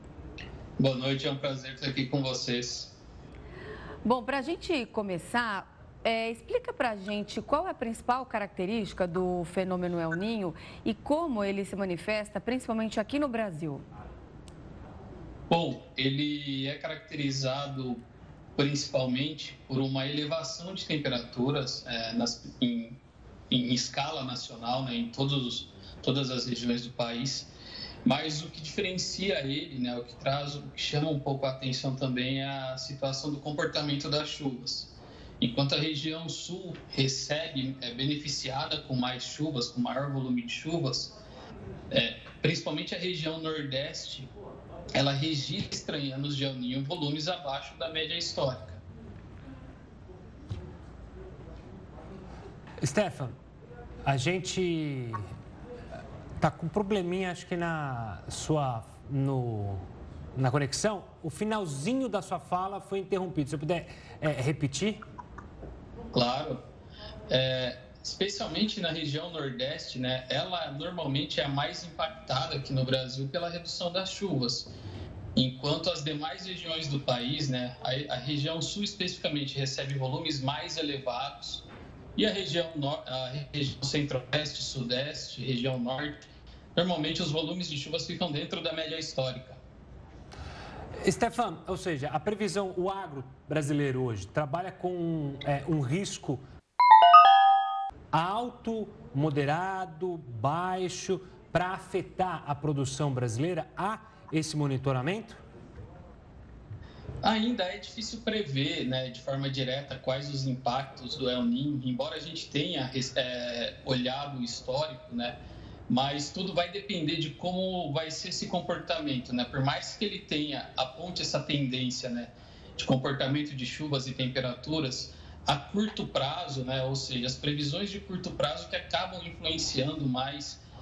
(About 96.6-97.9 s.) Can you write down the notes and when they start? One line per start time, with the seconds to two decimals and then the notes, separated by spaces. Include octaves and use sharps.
96.80 B5
96.91 A5
97.02 F5
97.14 D#6
97.25 G5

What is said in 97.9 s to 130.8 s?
alto, moderado, baixo, para afetar a produção brasileira? Há esse monitoramento? Ainda é difícil prever né, de forma direta quais os impactos do El Niño, embora a gente tenha é, olhado o histórico, né, mas tudo vai depender de como vai ser esse comportamento. Né? Por mais que ele tenha, aponte essa tendência né, de comportamento de chuvas e temperaturas, a curto prazo, né? ou seja, as previsões de curto prazo que acabam influenciando mais